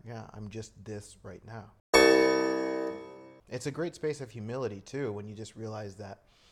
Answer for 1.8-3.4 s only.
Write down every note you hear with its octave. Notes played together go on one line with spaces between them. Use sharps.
C2 A5 C#6